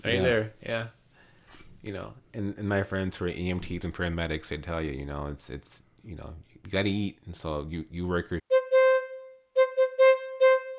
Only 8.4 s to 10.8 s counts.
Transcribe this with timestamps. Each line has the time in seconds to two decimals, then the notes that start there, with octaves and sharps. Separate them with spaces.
8.51 C5
8.72 C5
9.56 C5
9.77 C5
9.99 C5
10.40 C5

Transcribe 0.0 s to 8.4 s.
Right yeah. there. Yeah. You know, and, and my friends who are EMTs and paramedics, they tell you, you know, it's it's you know, you got to eat, and so you you work your